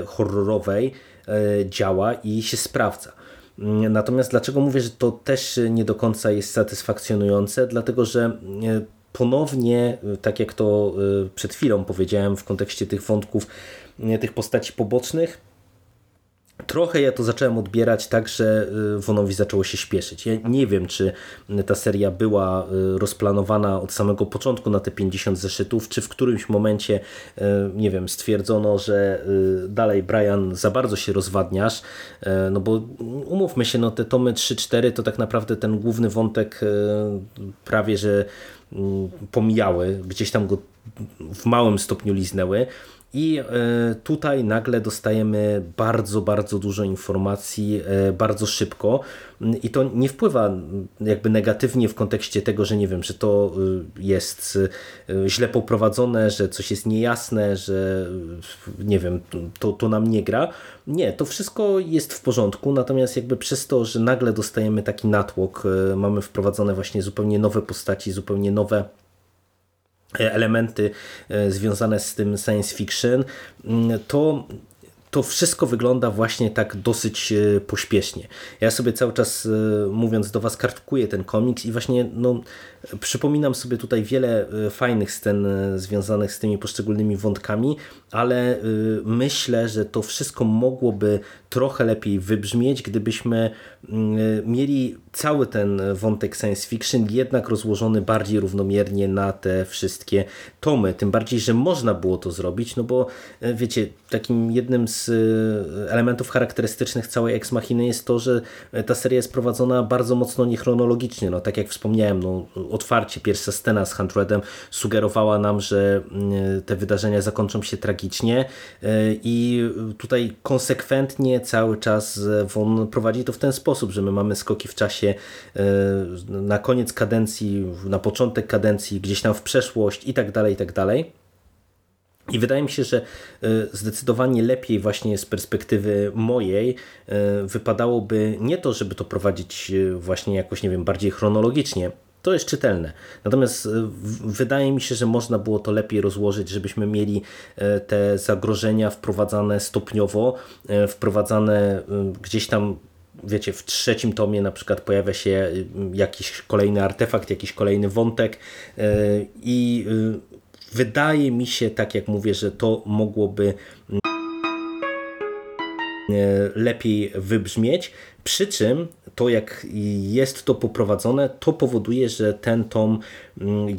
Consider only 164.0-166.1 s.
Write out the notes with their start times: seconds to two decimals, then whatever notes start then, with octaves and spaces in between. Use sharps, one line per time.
164.05 E4 D#6
164.44 E4 D#6
164.82 C#5
165.21 G#4
165.59 E4 B5
165.79 A#5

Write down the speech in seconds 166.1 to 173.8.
lepiej wybrzmieć. Przy czym to, jak jest to poprowadzone, to powoduje, że ten tom mm,